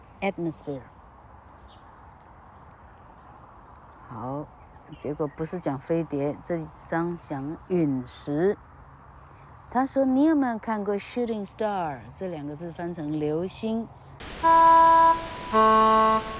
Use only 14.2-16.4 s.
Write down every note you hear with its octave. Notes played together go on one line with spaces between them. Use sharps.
E4
A3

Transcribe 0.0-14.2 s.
atmosphere。好，结果不是讲飞碟，这一章讲陨石。他说：“你有没有看过 ‘shooting star’ 这两个字翻成流星？”